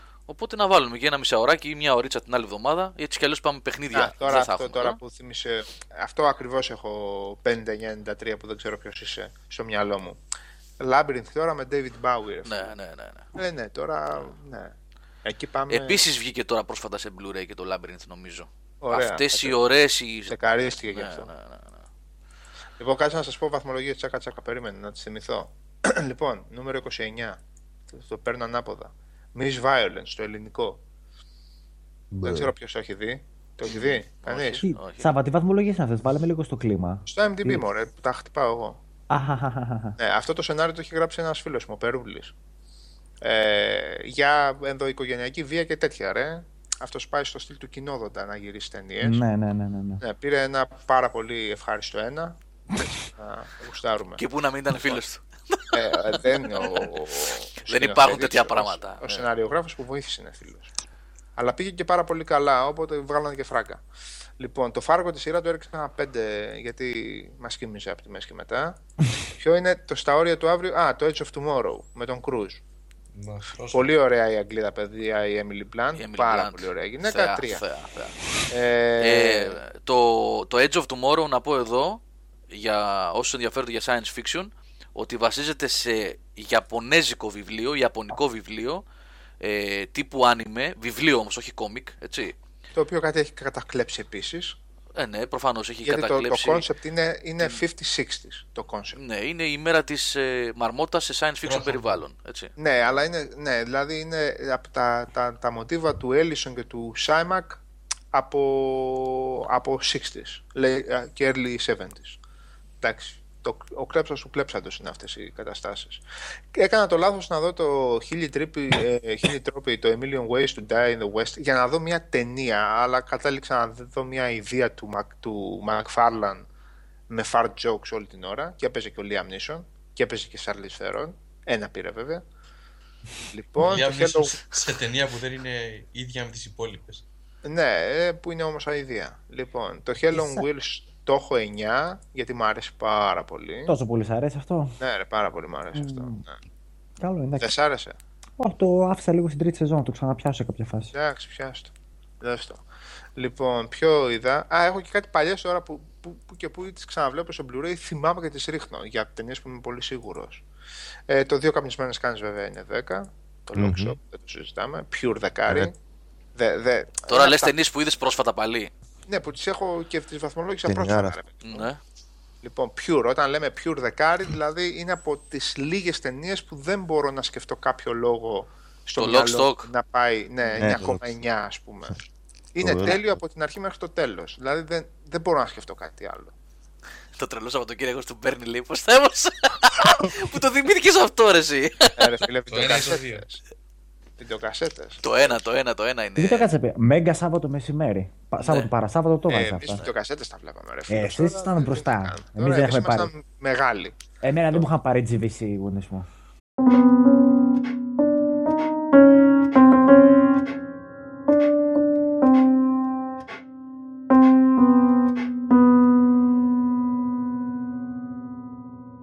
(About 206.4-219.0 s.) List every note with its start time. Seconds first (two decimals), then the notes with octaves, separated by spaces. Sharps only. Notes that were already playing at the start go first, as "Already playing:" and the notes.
206.58 C4
206.66 B3
206.74 C4
207.05 C#4
207.99 D4
208.46 D#4
208.93 C#4
209.55 C4
209.72 C4
209.88 C#4
211.28 D4
211.76 D4
212.22 C4
214.10 C4
214.57 B3
215.51 B3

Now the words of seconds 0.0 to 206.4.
Οπότε να βάλουμε και ένα μισάωράκι ή μια ωρίτσα την άλλη εβδομάδα. Έτσι κι αλλιώς πάμε παιχνίδια. Α, τώρα δεν θα αυτό έχουμε τώρα που θύμισε. Αυτό ακριβώς έχω 59-93 που δεν ξέρω ποιος είσαι στο μυαλό μου. Labyrinth τώρα με David Bowie. ρε Ναι, ναι, ναι. ναι. Ε, ναι, τώρα. Ναι. Εκεί πάμε. Επίσης βγήκε τώρα πρόσφατα σε Blu-ray και το Labyrinth νομίζω. Ωραία. Αυτές οι ωραίες. Οι... Ξεκαρίστηκε γι' Ναι, αυτό. ναι, ναι, ναι. Λοιπόν, κάτσε να σας πω βαθμολογίες τσάκα τσάκα. Περίμενε να τις θυμηθώ. λοιπόν, νούμερο 29. Το, το παίρνω ανάποδα. Miss Violence, το ελληνικό. Δεν ξέρω ποιος το έχει δει. Το έχει δει, κανείς; Όχι. Τι, Σάβα, τι βαθμολογίες είναι αυτέ, βάλε με λίγο στο κλίμα. Στο MDB, μωρέ, που τα χτυπάω εγώ. Αχαχαχαχα. Ναι, αυτό το σενάριο το έχει γράψει ένας φίλος μου, ο Περούλης. Ε, για ενδοοικογενειακή βία και τέτοια, ρε. Αυτός πάει στο στυλ του κοινόδοντα να γυρίσει ταινίες. Ναι, ναι, ναι, ναι. ναι. Ναι, πήρε ένα πάρα πολύ ευχάριστο ένα. Να γουστάρουμε. Και πού να μην ήταν φίλος του. Ε, δεν είναι ο, ο Δεν υπάρχουν τέτοια ο- πράγματα. Ο, Ναι. σεναριογράφος που βοήθησε είναι φίλος. Αλλά πήγε και πάρα πολύ καλά, οπότε βγάλανε και φράγκα. Λοιπόν, το φάρκο της σειρά το έριξε ένα 5 γιατί μας κοίμιζε από τη μέση και μετά. Ποιο είναι το στα όρια του αύριο. Α, το Edge of Tomorrow με τον Cruz. Να, πρόσεχε. Πολύ ωραία η Αγγλίδα παιδιά, η Emily Blunt. Η Emily πάρα Blunt. πολύ ωραία γυναίκα. Θεά, τρία. θεά, θεά. Ε, Ε, το, το Edge of Tomorrow να πω εδώ για όσους ενδιαφέρονται για science fiction ότι βασίζεται σε Ιαπωνέζικο βιβλίο, Ιαπωνικό βιβλίο ε, τύπου anime, βιβλίο όμως όχι κόμικ, έτσι. το οποίο κάτι έχει κατακλέψει επίσης. Ε, ναι, προφανώς έχει Γιατί το, το κατακλέψει. concept είναι, είναι 50-60s το concept. Ναι, είναι η μέρα της ε, μαρμότας σε science fiction Προφανώς. περιβάλλον, έτσι. Ναι, αλλά είναι, ναι, δηλαδή είναι από τα, τα, τα μοτίβα του Ellison και του Σάιμακ από, από 60s λέει, α, και early 70s. Εντάξει, το, ο κλέψας του κλέψαντος είναι αυτές οι καταστάσεις. Και έκανα το λάθος να δω το Χίλι Τρίπι, ε, Χίλι Τρόπι, το A Million Ways to Die in the West για να δω μια ταινία, αλλά κατάληξα να δω μια ιδέα του, Mac, του McFarlane με fart jokes όλη την ώρα και έπαιζε και ο Liam Neeson και έπαιζε και Charlize Theron. Ένα πήρε βέβαια. Λοιπόν, Για το μια Hello... σε- σε ταινία που δεν είναι ίδια με τις υπόλοιπες. Ναι, ε, που είναι όμως αηδία. Λοιπόν, το Hello on Wheels το έχω 9, γιατί μου άρεσε πάρα πολύ. Τόσο πολύ σ' αρέσει αυτό; Ναι, ρε, πάρα πολύ μου άρεσε αυτό. Ναι. Καλό, Δεν εντάξει. σ' άρεσε; Όχι, το άφησα λίγο στην τρίτη σεζόν, να το ξαναπιάσω σε κάποια φάση. Εντάξει, πιάστο. Δες το. Λοιπόν, ποιο είδα; Α, έχω και κάτι παλιές τώρα που, που, που και που τις ξαναβλέπω στο Blu-ray. Θυμάμαι και τις ρίχνω για ταινίες που είμαι πολύ σίγουρος. Ε, το δύο καπνισμένες κάνεις βέβαια είναι 10. Το Lock Shop δεν το συζητάμε. Pure δεκάρι. Ε. Δε, δε, Τώρα είναι λες αυτά- ταινίες που είδες πρόσφατα πάλι. Ναι, που τις έχω και τις βαθμολόγησα Ταινιάρα. πρόσφατα. ρε παιδί μου. Ναι. Λοιπόν, pure, όταν λέμε pure δεκάρι, δηλαδή είναι από τις λίγες ταινίες που δεν μπορώ να σκεφτώ κάποιο λόγο στο Το μυαλό Lock, μου Stock. να πάει ναι, Ναι, 9,9 ας πούμε. Είναι Ωραία. τέλειο από την αρχή μέχρι το τέλος. Δηλαδή δεν, δεν μπορώ να σκεφτώ κάτι άλλο. Το τρελός Σαββατοκύριακο του παίρνει λέει πως θέμος Που το θυμήθηκες αυτό ρε εσύ Ε, ρε φίλε, Το ένα ή το δύο. βιντεοκασέτες. Βιντεοκασέτες. Το ένα, το ένα, το ένα Τι είναι το κάτσε πει. Μέγκα Σάββατο μεσημέρι. Πα- Σάββατο παρασάββατο το Ε, βάζει εμείς αυτά. βιντεοκασέτες τα βλέπαμε ρε Ε, φίλε. εσείς Τώρα ήσασταν δεν μπροστά. κάνουμε. Εμείς Τώρα, δεν εμείς έχουμε πάρει. ήμασταν μεγάλοι. Εμένα δεν μου είχαν πάρει GVC γονείς μου.